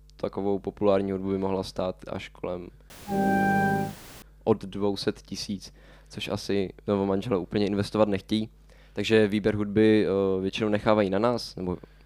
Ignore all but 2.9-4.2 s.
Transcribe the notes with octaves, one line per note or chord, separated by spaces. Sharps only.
G#1 G3 G5